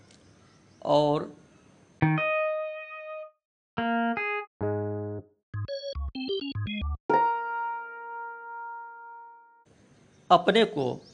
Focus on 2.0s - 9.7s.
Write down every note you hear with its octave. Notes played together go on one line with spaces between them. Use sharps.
D#3
D#5
A#3
G#4
G#2 G#3
G#2
C#5
C#2
C4
G4
C#4
G#2
G#3
D2
A#4 A#5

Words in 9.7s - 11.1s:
अपने को